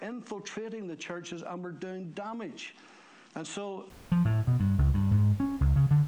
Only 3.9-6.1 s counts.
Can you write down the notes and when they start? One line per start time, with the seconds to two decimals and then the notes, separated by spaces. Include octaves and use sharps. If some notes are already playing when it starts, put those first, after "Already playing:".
4.12 F3
4.25 A2
4.47 B2
4.60 G2
4.78 C#2
4.94 G2
5.11 G#2
5.40 C#4
5.61 C#2
5.76 C#3
5.91 D3